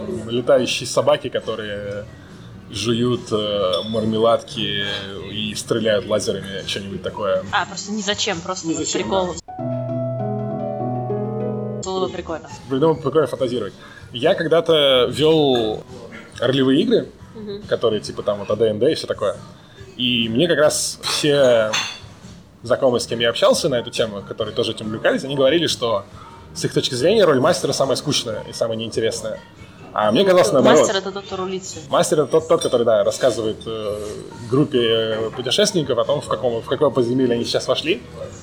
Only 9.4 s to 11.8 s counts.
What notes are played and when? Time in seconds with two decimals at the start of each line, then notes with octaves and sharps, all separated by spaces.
9.48 F#5
9.59 B2 E5
9.89 B2 E5
10.19 G#3 F#5
10.39 E5
10.49 B2 E5
10.59 D5
10.80 B2 F#4
10.95 F#4
11.09 G#3 G#4
11.25 A4
11.40 G#3 B4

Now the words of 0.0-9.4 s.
летающие собаки, которые жуют э, мармеладки и стреляют лазерами, что-нибудь такое. А, просто ни зачем, просто Ни вот зачем, прикол, да.